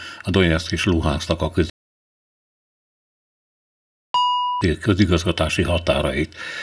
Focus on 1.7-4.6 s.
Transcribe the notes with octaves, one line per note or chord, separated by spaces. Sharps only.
B5